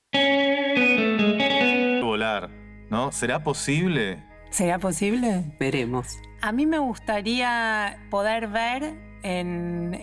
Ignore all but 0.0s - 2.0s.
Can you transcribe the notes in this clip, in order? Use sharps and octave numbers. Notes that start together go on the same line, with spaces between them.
C#4
B3
A3
G#3
C#4
C#4
B3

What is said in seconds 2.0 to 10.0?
volar, ¿no? ¿Será posible? ¿Será posible? Veremos. A mí me gustaría poder ver en